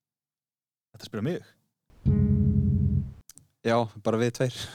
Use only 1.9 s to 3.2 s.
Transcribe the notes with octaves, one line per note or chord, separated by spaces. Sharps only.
F1 C#2 G2 G#3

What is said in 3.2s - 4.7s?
já, bara við tveir.